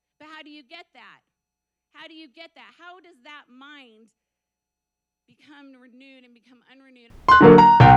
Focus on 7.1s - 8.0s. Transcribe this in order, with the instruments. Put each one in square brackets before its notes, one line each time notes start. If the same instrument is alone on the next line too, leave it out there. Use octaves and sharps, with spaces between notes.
[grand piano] C6 F#6
D3 F#3 A#3
A#5
C2 G5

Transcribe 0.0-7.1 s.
But how do you get that? How do you get that? How does that mind become renewed and become unrenewed?